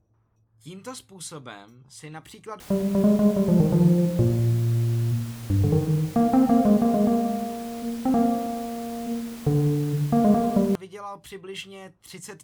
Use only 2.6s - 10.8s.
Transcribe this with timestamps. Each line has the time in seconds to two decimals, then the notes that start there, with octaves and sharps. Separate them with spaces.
2.70 G3
2.95 G3
3.04 G#3
3.19 G#3
3.36 G3
3.48 F3
3.60 D#3
3.72 F3
4.19 A#2
5.50 G2
5.64 D3
5.72 D#3
6.16 A#3
6.33 C4
6.49 A#3
6.65 G#3
6.82 A#3
6.94 G#3
7.07 A#3
8.05 C4
8.14 A#3
9.47 D3
10.12 A#3
10.24 G#3
10.34 A#3
10.56 G3